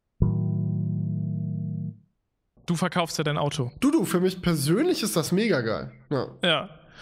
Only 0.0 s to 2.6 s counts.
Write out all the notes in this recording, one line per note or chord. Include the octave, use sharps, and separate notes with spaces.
A2 D#3 F#3